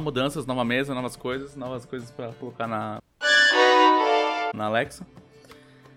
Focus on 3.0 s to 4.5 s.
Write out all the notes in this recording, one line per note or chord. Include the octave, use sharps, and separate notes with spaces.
D5 F#6 G#6 A6
D#4 F#4 B4 A#5
A4 D5 F5